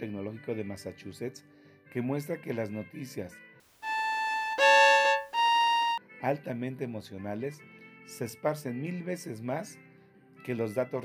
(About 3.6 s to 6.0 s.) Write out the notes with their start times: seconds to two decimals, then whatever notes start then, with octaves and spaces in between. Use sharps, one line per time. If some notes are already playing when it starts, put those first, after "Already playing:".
3.85 A5
4.59 C#5 A5
5.35 A#5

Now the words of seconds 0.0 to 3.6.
Tecnológico de Massachusetts que muestra que las noticias